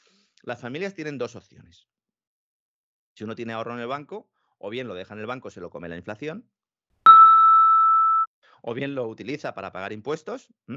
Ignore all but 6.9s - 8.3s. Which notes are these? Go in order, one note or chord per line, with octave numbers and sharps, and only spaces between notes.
E6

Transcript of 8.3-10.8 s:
o bien lo utiliza para pagar impuestos